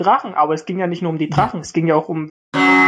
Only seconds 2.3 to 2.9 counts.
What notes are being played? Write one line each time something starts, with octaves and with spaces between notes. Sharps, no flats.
F#2 F#3